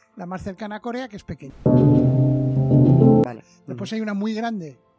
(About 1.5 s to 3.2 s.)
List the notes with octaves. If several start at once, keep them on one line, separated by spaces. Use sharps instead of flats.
B2 D3
B2 D3
C3
C3
B2 D3
C3 E3
A3 C4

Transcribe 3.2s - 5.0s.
Vale. Después Ujú. hay una muy grande,